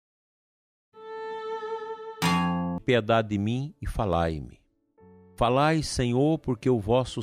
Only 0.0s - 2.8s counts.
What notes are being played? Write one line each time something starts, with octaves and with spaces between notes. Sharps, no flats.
A4
F2 F5 G#5